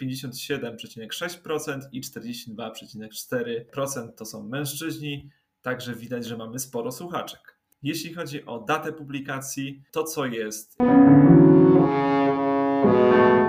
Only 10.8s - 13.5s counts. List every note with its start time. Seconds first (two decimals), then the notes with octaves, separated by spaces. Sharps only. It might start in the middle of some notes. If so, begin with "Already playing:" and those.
Already playing: B3
10.88 C#3
11.07 D3
11.24 E3 F#3
11.77 C#3
12.30 C#3
12.84 B2 G#3
13.11 A3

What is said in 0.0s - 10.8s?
57,6% i 42,4% to są mężczyźni, także widać, że mamy sporo słuchaczek. Jeśli chodzi o datę publikacji, to co jest